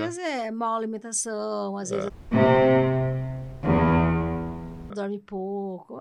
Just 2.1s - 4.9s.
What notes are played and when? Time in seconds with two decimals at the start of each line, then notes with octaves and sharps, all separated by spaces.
2.30 C3
3.65 E2